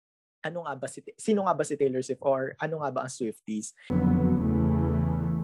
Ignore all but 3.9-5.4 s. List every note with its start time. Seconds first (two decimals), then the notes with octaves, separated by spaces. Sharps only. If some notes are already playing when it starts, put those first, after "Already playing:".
Already playing: F#1 F2 D3 F#3 B3
4.39 E2 C#3 E3 A3